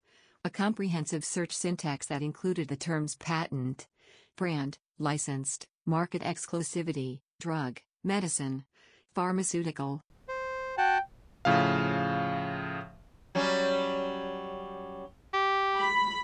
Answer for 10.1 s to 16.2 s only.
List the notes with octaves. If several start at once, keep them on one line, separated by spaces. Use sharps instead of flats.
C5
F#4 F#5 G5 A5
A2 C#3 F3 F5
F#3 G3 C#4
G4
B5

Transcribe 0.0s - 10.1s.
A comprehensive search syntax that included the terms patent, brand, licensed, market exclusivity, drug, medicine, pharmaceutical,